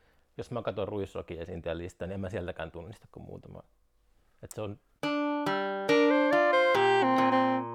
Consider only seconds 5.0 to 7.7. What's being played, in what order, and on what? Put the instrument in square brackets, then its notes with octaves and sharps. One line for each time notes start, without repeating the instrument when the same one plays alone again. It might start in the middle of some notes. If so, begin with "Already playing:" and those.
[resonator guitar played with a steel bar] D4
G3
[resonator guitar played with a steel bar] D4 [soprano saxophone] A#4
[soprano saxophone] C5
[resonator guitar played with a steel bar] F4 [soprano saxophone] D5
[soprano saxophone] C5
[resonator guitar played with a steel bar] A#2 [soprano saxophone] G4
[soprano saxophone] C4
[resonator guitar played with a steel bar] A#2
[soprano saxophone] C4